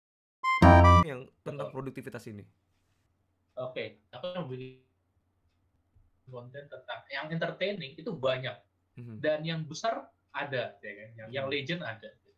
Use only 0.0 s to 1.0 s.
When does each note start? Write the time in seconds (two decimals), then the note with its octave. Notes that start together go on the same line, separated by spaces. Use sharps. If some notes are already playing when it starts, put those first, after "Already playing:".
0.44 C6
0.62 F2 E4 G5 A#5
0.84 B5 D6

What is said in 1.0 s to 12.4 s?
yang tentang produktivitas ini oke. Aku yang bikin konten tentang yang entertaining itu banyak Mhm. dan yang besar ada ya kan, yang, yang Hmm. legend ada.